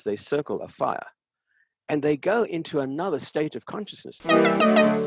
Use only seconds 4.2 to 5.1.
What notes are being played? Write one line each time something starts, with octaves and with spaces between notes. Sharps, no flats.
E3 G3 A#3 D#5
E5
D3 F#3 A3 D4 D#5
D#5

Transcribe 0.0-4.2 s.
they circle a fire. And they go into another state of consciousness.